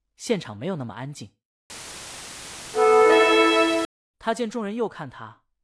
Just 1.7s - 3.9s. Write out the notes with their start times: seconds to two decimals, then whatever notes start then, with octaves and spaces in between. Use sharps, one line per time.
2.75 B3 A4
3.07 E4 E5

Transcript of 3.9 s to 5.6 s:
他见众人又看他，